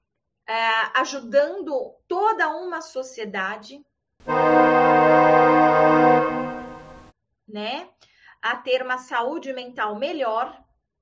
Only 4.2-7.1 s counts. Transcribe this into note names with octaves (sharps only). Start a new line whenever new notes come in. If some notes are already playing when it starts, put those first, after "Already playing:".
D#3 B3 D#4 C5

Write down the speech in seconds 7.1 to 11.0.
né, a ter uma saúde mental melhor